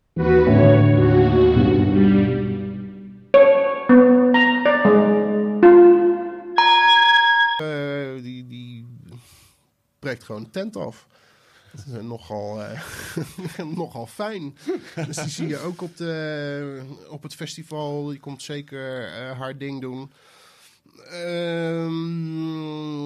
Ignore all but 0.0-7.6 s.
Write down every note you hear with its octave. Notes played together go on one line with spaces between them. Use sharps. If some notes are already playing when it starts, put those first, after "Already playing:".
D#2 E3 F#4 B4
A2 D3 C#5
D#2 F#4
B1 G2
G3
C#5
B3
A#5
D5
G#3
F4
A#5 G#6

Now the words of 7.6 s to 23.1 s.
eh, die, die breekt gewoon de tent af. Dat is, nogal, nogal fijn. Dus die zie je ook op, de, op het festival. Die komt zeker haar ding doen. Ehm,